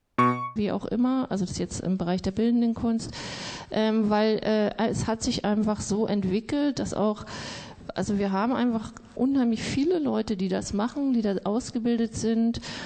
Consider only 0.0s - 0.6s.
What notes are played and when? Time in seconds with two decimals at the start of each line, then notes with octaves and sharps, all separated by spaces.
0.18 B2 C#6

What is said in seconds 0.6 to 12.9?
wie auch immer. Also das ist jetzt im Bereich der bildenden Kunst, ähm, weil äh, es hat sich einfach so entwickelt, dass auch also wir haben einfach unheimlich viele Leute, die das machen, die da ausgebildet sind